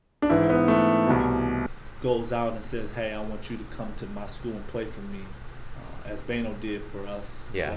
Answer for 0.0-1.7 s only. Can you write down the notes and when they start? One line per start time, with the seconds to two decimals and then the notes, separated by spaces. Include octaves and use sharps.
0.22 D4
0.30 G#2 E3 E4
0.50 B3
0.68 A3
1.07 C2 B2